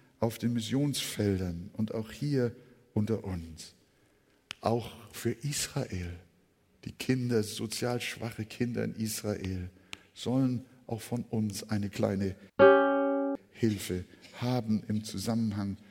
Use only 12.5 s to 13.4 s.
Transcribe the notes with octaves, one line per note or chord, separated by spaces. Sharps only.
C#4 G4